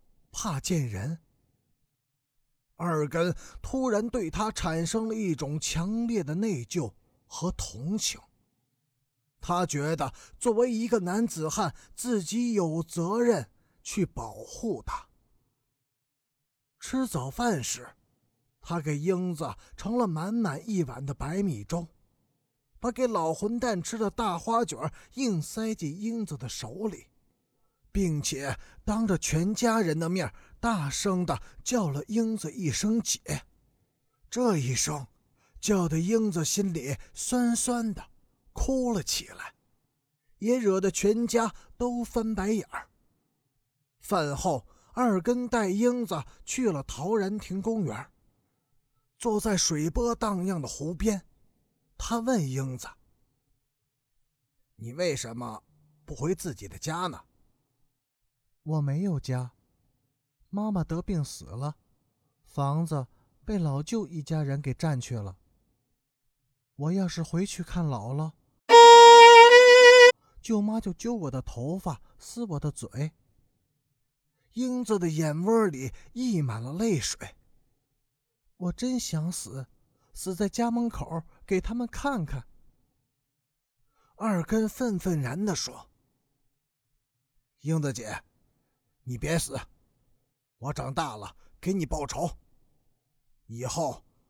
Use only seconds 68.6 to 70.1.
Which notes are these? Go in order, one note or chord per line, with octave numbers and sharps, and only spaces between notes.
A#4
B4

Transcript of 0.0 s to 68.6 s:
怕见人。二根突然对他产生了一种强烈的内疚和同情。他觉得作为一个男子汉，自己有责任去保护他。吃早饭时，他给英子盛了满满一碗的白米粥，把给老混蛋吃的大花卷硬塞进英子的手里。并且当着全家人的面，大声的叫了英子一声“姐”，这一声叫的英子心里酸酸的，哭了起来，也惹得全家都翻白眼儿。饭后，二根带英子去了陶然亭公园，坐在水波荡漾的湖边，他问英子：“你为什么不回自己的家呢？”我没有家，妈妈得病死了，房子被老舅一家人给占去了。我要是回去看姥姥，